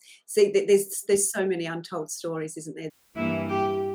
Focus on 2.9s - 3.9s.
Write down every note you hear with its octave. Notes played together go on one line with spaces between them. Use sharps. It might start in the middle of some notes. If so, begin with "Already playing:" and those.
G2 E3 A#3 E4
G4